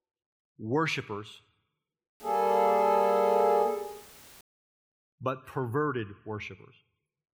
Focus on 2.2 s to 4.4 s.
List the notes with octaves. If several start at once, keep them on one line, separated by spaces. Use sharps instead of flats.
G3 A#3 G#4 A4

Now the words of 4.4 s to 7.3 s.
but perverted worshipers.